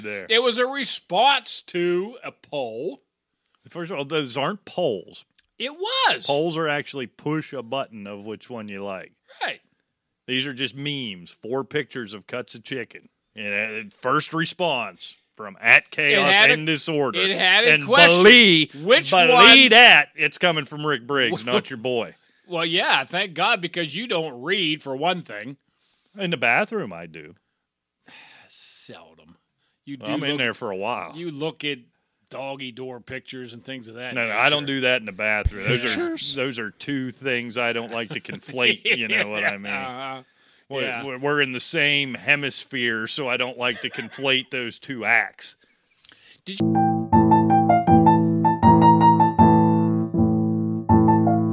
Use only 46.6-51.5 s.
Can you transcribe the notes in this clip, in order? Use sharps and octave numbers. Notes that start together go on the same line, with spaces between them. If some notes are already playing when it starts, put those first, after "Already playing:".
Already playing: A2 E3
G5
A2 E3 A5
A5
G5
F5
A2 E3 G5
A5
A5
A2 E3 A#5
A#5
A#5
A5
A2 E3 A5
A2 E3
A2 E3 A5
A5
F5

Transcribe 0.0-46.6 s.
there. It was a response to a poll. First of all, those aren't polls. It was Polls are actually push a button of which one you like. right. These are just memes, four pictures of cuts of chicken. And uh, first response from at chaos had a- and disorder. it had a and question. believe, Which believe one- that it's coming from Rick Briggs, not your boy. Well, yeah, thank God because you don't read for one thing. In the bathroom, I do. Seldom. You do. I'm in there for a while. You look at doggy door pictures and things of that. no, no, I don't do that in the bathroom. Those Pictures? are those are two things I don't like to conflate. You know what I mean? Uh-huh. We're, Yeah. we're- we're in the same hemisphere, so I don't like to conflate those two acts. Did